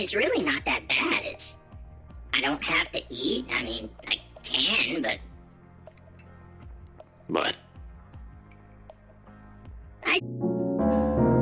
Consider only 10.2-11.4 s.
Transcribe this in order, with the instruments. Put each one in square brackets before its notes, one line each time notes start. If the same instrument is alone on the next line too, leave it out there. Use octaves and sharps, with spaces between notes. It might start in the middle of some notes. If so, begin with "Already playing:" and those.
Already playing: [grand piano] B2 F#3 A3 C#4 F4
F#3 A3 C#4 F4
D2
C3 F3 A#3 D#4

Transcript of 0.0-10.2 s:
it's really not that bad. It's. I don't have to eat. I mean, I can, but. But I